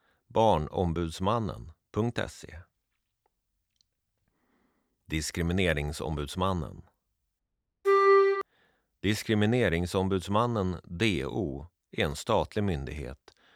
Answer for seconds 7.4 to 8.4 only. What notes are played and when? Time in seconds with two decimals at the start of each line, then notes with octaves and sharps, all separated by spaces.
7.85 G4